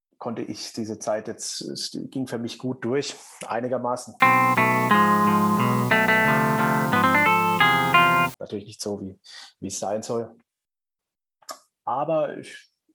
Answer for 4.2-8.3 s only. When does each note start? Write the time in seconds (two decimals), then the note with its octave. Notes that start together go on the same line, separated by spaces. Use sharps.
4.22 B1 B2 C4
4.57 B1 B2 A3
4.90 G#2 F3 G#3
5.24 G#2 F3
5.57 B1 B2
5.91 B1 B2 A3
6.08 A3
6.25 D2 C3 F3
6.58 D2 C3 F3
6.92 G#2 F3 B3
7.04 C4
7.15 D4
7.26 G#2 F3 A4
7.60 E2 C3 F3 G#4
7.93 E2 C3 F3 F4